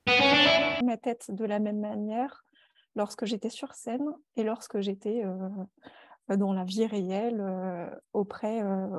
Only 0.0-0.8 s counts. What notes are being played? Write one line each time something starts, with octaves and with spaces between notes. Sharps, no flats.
B3
C#4
D4
E4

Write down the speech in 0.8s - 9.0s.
ma tête de la même manière lorsque j'étais sur scène et lorsque j'étais euh, dans la vie réelle euh, auprès euh,